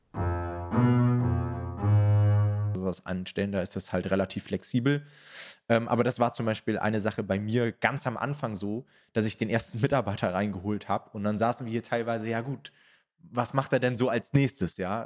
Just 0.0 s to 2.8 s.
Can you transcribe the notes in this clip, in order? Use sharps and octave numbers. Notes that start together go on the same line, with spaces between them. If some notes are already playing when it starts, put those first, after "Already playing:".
F2
B2
F2
G#2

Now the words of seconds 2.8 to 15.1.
sowas anstellen, da ist das halt relativ flexibel. Ähm, aber das war zum Beispiel eine Sache bei mir ganz am Anfang so, dass ich den ersten Mitarbeiter reingeholt habe und dann saßen wir hier teilweise, ja gut, was macht er denn so als nächstes, ja?